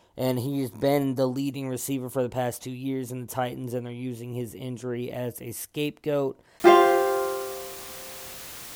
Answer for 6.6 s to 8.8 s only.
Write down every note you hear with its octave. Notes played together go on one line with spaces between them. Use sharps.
F4 G4 C5 F5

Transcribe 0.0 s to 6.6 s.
and he's been the leading receiver for the past two years in the Titans, and they're using his injury as a scapegoat.